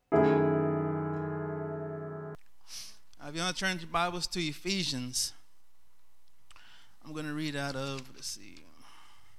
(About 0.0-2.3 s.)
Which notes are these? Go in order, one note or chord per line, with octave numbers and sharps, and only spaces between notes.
F#2 D#3 A3 E4 G#4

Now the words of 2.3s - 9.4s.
If you want to turn your Bibles to Ephesians, I'm going to read out of, let's see,